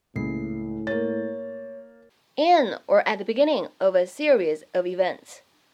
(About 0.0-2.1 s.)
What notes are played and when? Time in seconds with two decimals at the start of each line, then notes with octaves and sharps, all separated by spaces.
0.16 C#2 A2 A#3 C7
0.87 A#3 C#5 A6